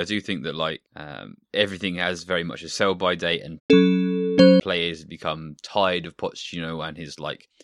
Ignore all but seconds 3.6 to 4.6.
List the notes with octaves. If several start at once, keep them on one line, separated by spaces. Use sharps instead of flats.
F#3 C#4 A4
F#3 C#4 C5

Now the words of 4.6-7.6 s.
players become tired of Pochettino and his like